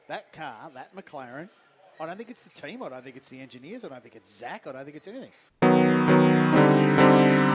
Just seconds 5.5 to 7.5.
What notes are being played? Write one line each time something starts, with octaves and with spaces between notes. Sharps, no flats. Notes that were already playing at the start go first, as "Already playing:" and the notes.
D#3 F#3 B3
D#3 F#3 B3
D3 G3 C4 D#4
D3 G3 C4 D#4